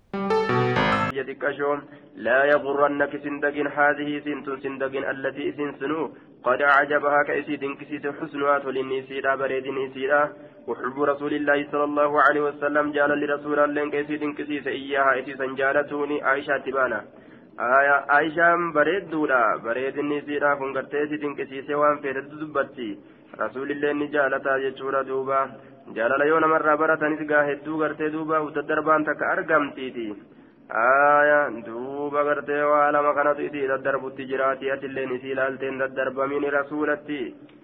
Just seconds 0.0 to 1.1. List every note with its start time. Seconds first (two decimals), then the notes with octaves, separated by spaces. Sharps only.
0.13 G3
0.30 A4
0.49 B2
0.76 G#1
0.92 E6